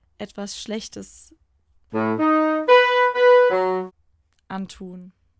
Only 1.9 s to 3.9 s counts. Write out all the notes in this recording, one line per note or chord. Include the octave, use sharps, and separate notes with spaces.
A2
D#4
B4
B4
F#3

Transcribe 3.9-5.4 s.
antun.